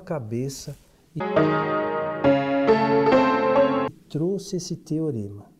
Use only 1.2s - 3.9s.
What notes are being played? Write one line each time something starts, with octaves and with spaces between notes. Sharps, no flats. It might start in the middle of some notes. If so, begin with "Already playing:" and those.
Already playing: F#3 G#3 G#4
D#3 D#4
C#3 C#4
A3 A4
A4
C4 C5
C#4 C#5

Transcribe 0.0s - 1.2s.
a cabeça e